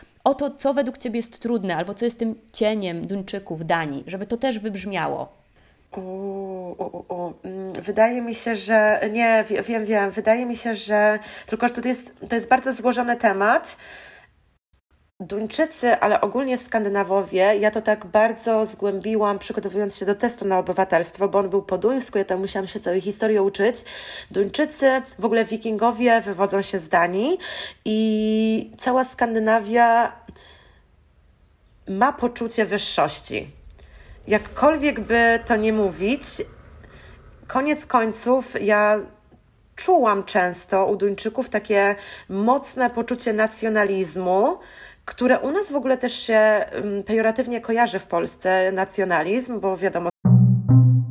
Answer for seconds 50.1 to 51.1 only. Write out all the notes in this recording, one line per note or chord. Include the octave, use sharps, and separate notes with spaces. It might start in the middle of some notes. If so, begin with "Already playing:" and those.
B2 F#3 G3
B2 C4